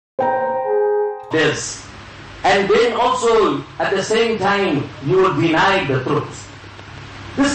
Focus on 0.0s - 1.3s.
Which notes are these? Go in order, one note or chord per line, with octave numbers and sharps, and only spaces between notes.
C5 G5 A#5
G#4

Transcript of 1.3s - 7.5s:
this. And then also at the same time you will deny the truth. This